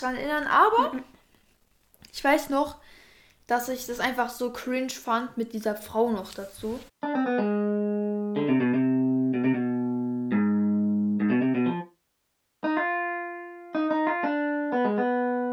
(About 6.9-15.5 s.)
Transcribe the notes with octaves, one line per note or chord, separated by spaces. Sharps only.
D4
C4
B3
G#3
D3
C3
B2
C3
B2
C3
B2
G#2
G#2
B2
C3
B2
F3
D#4
F4
D#4
D#4
F4
D4
B3
G#3
B3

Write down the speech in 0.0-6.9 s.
dran erinnern, aber ich weiß noch, dass ich das einfach so cringe fand mit dieser Frau noch dazu.